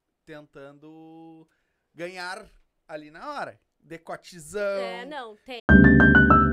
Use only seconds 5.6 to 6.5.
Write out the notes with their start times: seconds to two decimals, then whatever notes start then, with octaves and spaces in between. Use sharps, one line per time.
5.69 D2 C#3 G3 B3 G6
5.84 A6
6.00 G6
6.15 F#6
6.30 E6